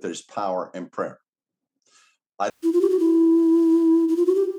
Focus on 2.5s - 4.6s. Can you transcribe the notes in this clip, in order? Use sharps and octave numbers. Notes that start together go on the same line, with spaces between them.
E4
F4
G4
F#4
E4
E4
F4
F#4
G4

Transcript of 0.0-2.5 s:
there's power in prayer. I